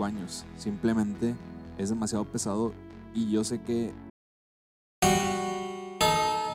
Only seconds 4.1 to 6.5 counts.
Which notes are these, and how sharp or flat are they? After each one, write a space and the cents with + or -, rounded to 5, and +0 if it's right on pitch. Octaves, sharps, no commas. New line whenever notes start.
G3 +0 F#4 +0 F#5 +0
D#4 +0 A4 -25